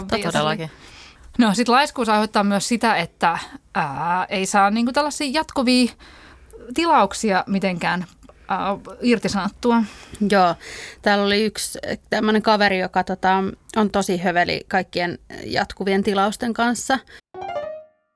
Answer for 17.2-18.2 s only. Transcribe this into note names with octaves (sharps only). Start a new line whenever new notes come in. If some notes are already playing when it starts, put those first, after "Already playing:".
F#4
G5
F5
D5
D#5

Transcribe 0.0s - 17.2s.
obviously. Todellakin. No sitten laiskuus aiheuttaa myös sitä, että ää, ei saa niinku tällaisia jatkuvia tilauksia mitenkään ää, irtisanottua. Joo, täällä oli yksi tämmöinen kaveri, joka tota, on tosi höveli kaikkien jatkuvien tilausten kanssa.